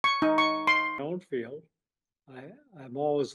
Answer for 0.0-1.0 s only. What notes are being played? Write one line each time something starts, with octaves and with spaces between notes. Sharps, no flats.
C#6
D#4
C#6
C6